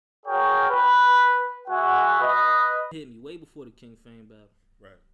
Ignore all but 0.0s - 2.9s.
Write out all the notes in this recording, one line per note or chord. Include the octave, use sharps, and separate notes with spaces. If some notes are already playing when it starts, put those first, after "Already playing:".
F#4 G#4 A#4 C#5 G5
B4
G#3 F#4 E5 F#5 G#5
B4 D#5